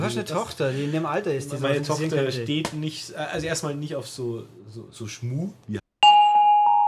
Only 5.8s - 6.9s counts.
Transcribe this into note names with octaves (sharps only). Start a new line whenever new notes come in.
G#5 F7
G#5
A#5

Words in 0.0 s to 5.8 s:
Du hast eine Das- Tochter, die in dem Alter ist. Die Meine interessieren Tochter steht nicht, also erstmal nicht auf so, so, so Schmu wie